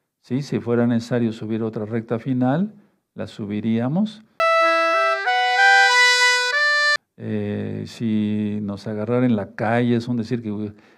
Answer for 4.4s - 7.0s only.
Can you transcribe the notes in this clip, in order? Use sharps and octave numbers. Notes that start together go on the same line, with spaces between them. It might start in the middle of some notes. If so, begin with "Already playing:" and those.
Already playing: E5
E4
G4
B4 F#5
G5
B5
B5
D5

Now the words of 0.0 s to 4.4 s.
¿sí? Si fuera necesario subir otra recta final, la subiríamos.